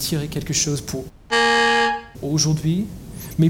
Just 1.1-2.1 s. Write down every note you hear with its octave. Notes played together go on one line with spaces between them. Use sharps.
A#3 G#5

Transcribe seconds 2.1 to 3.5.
aujourd'hui, mais